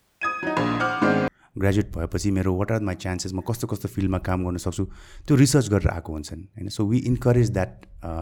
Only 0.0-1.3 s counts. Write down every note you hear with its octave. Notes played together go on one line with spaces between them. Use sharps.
D#6 G#6 D#7
F#3 D#4
A#1 A#2
C5 F#5 D6 F6
G#2 D#3 B3 C4 D4